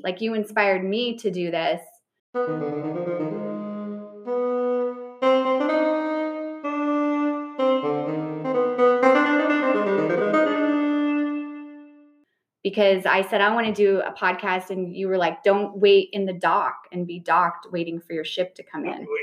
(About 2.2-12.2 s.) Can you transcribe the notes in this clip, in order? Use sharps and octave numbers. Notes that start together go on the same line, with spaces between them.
B3
D#3
D3
D3
D#3
F3
F3
D#3
G#3
B3
C4
C4
D4
D#4
D4
C4
D3
D#3
C4
B3
B3
C4
D4
D4
D#4
D4
C4
G#3
G3
D#3
F3
B3
G#3
D#4
D4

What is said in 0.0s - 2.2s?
Like you inspired me to do this